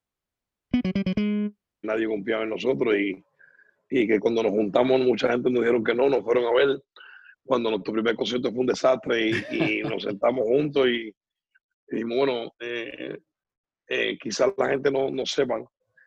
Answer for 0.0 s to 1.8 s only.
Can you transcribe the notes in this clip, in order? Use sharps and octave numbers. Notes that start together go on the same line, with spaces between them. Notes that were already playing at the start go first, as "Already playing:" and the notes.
B3
F#3
G3
F#3
G#3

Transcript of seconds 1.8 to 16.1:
nadie confiaba en nosotros y, y que cuando nos juntamos mucha gente nos dijeron que no, nos fueron a ver cuando nuestro primer concierto fue un desastre y, y nos sentamos juntos y, y bueno, eh, eh, quizás la gente no, no sepan